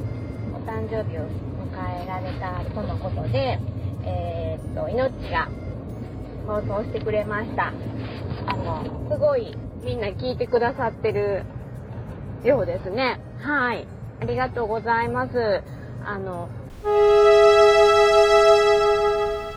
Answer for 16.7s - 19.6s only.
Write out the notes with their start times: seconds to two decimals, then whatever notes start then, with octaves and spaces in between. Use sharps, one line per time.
16.85 G#4 E5